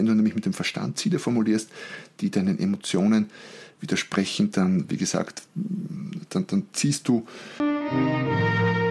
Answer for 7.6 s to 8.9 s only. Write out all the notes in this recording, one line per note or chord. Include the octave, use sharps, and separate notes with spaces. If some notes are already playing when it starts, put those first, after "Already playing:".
Already playing: D4
C3 D#3 D#4
A2 F3 A#4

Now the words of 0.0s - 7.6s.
Wenn du nämlich mit dem Verstand Ziele formulierst, die deinen Emotionen widersprechen, dann, wie gesagt, dann, dann ziehst du